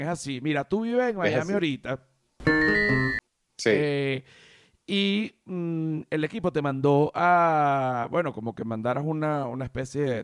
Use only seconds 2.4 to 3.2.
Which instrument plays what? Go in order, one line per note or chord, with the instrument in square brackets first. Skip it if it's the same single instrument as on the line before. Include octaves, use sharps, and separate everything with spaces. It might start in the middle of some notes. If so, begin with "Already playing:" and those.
[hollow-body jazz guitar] D#3 [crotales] A6
[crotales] A#6
[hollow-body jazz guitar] G#3
[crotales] B6
[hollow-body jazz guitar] C3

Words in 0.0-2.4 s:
Es así. Mira, tú vives en Miami ahorita.